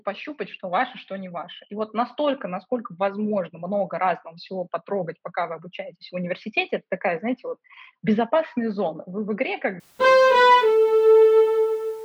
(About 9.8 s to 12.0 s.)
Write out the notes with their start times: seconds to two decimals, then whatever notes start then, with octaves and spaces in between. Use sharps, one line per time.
10.03 C5
10.34 B4
10.66 A4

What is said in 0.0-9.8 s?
пощупать, что ваше, что не ваше. И вот настолько, насколько возможно много разного всего потрогать, пока вы обучаетесь в университете, это такая, знаете, вот безопасная зона. Вы в игре, как